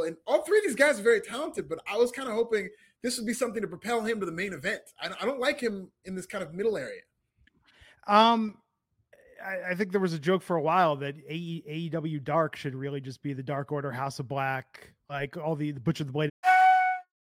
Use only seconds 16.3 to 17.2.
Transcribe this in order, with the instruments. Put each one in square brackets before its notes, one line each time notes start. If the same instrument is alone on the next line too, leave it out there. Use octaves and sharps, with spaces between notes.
[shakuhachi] F#5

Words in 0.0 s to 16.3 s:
And all three of these guys are very talented, but I was kind of hoping this would be something to propel him to the main event. I, I don't like him in this kind of middle area. Um, I, I, think there was a joke for a while that AEW Dark should really just be the Dark Order, House of Black, like all the, the Butcher, the Blade,